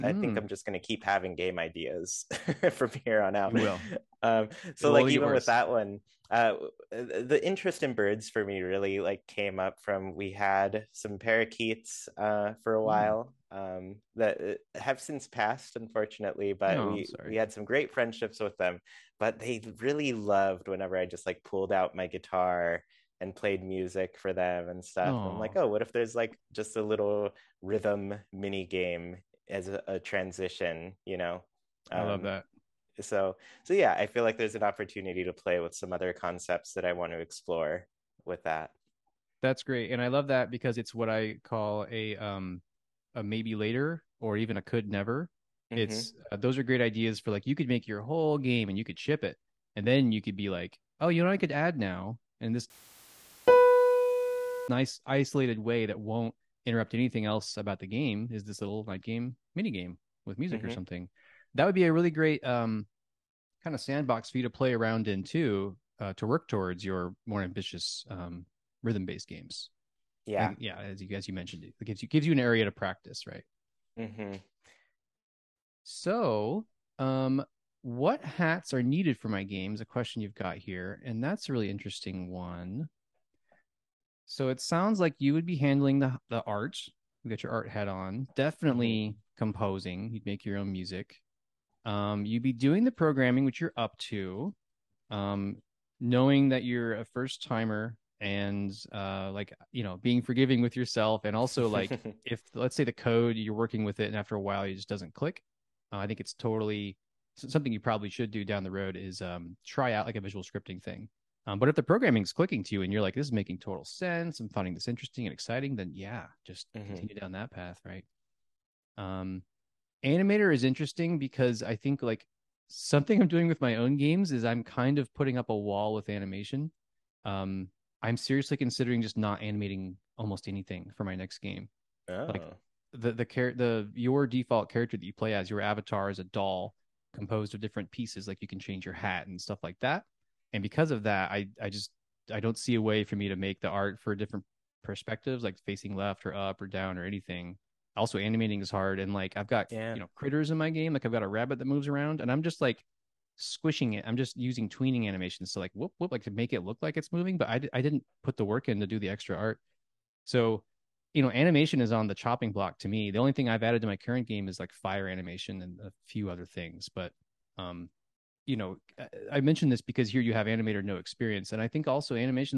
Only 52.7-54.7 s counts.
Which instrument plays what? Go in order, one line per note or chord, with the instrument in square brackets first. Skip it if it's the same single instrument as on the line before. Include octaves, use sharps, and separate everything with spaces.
[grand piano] B4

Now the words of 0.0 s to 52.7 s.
mm. I think mm. I'm just going to keep having game ideas from here on out. Um, so like even with that one, uh, the interest in birds for me really like came up from we had some parakeets uh, for a mm. while um, that uh, have since passed, unfortunately, but oh, we, we had some great friendships with them. But they really loved whenever I just like pulled out my guitar and played music for them and stuff. I'm like, oh, what if there's like just a little rhythm mini game as a, a transition, you know? Um, I love um, that. So, so yeah, I feel like there's an opportunity to play with some other concepts that I want to explore with that. That's great, and I love that because it's what I call a um a maybe later or even a could never. Mm-hmm. It's uh, those are great ideas for like you could make your whole game and you could ship it, and then you could be like, oh, you know, I could add now in this